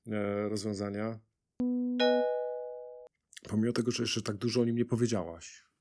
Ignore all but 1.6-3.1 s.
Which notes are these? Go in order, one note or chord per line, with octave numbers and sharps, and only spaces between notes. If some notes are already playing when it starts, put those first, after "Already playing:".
Already playing: B3
B4 D#5 G#5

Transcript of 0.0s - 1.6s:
rozwiązania,